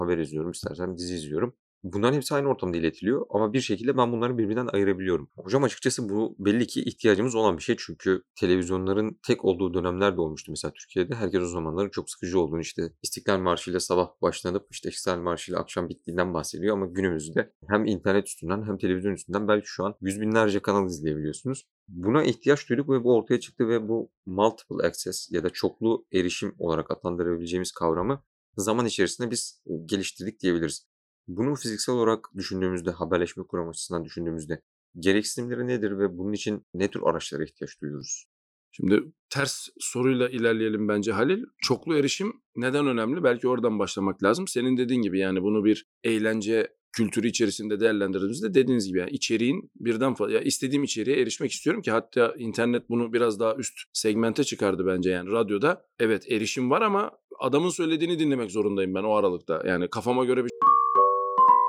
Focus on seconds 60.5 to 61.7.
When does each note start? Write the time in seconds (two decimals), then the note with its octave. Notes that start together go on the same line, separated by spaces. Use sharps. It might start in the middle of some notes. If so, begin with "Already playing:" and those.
Already playing: G4 A#4
60.62 C#6
60.67 D6
60.95 G4 B4 D5 C#6
61.38 C6
61.48 B5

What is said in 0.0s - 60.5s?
haber izliyorum istersem dizi izliyorum. Bunların hepsi aynı ortamda iletiliyor ama bir şekilde ben bunları birbirinden ayırabiliyorum. Hocam açıkçası bu belli ki ihtiyacımız olan bir şey çünkü televizyonların tek olduğu dönemler de olmuştu mesela Türkiye'de. Herkes o zamanların çok sıkıcı olduğunu işte İstiklal Marşı ile sabah başlanıp işte İstiklal Marşı ile akşam bittiğinden bahsediyor ama günümüzde hem internet üstünden hem televizyon üstünden belki şu an yüz binlerce kanal izleyebiliyorsunuz. Buna ihtiyaç duyduk ve bu ortaya çıktı ve bu multiple access ya da çoklu erişim olarak adlandırabileceğimiz kavramı zaman içerisinde biz geliştirdik diyebiliriz. Bunu fiziksel olarak düşündüğümüzde, haberleşme kuram açısından düşündüğümüzde gereksinimleri nedir ve bunun için ne tür araçlara ihtiyaç duyuyoruz? Şimdi ters soruyla ilerleyelim bence Halil. Çoklu erişim neden önemli? Belki oradan başlamak lazım. Senin dediğin gibi yani bunu bir eğlence kültürü içerisinde değerlendirdiğimizde dediğiniz gibi yani içeriğin birden fazla ya istediğim içeriğe erişmek istiyorum ki hatta internet bunu biraz daha üst segmente çıkardı bence yani radyoda evet erişim var ama adamın söylediğini dinlemek zorundayım ben o aralıkta. Yani kafama göre bir